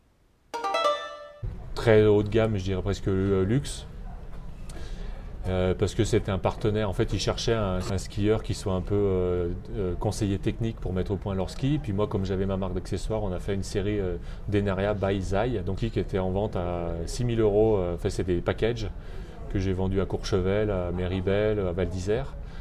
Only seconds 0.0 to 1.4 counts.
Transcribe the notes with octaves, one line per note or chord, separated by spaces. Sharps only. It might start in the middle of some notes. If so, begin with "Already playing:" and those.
A#4
G4
E5
D5